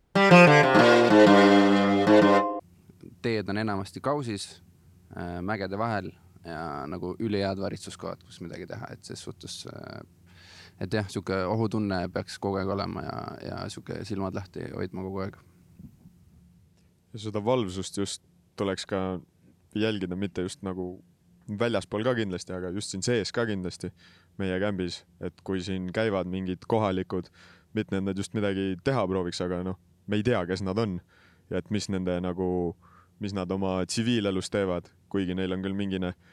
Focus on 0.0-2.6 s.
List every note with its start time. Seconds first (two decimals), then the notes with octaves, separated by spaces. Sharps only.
0.15 G3
0.31 F3
0.47 D3
0.63 C3
0.75 G#2
0.79 A#2
1.10 G#2
1.26 G2
2.07 G#2
2.22 G2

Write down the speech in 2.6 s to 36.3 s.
teed on enamasti kausis äh, mägede vahel ja nagu ülihead varitsuskohad, kus midagi teha, et ses suhtes äh, et jah, sihuke ohutunne peaks kogu aeg olema ja, ja sihuke silmad lahti hoidma kogu aeg. ja seda valvsust just tuleks ka jälgida, mitte just nagu väljaspool ka kindlasti, aga just siin sees ka kindlasti meie kämbis, et kui siin käivad mingid kohalikud, mitte et nad just midagi teha prooviks, aga noh, me ei tea, kes nad on ja et mis nende nagu, mis nad oma tsiviilelus teevad, kuigi neil on küll mingine